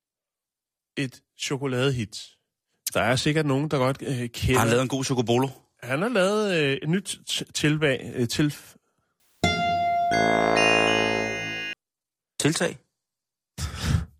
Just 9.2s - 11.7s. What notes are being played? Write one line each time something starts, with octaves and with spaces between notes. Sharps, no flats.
F5
A1 F#6 G#6 C7
A#6 D#7 F7
F#7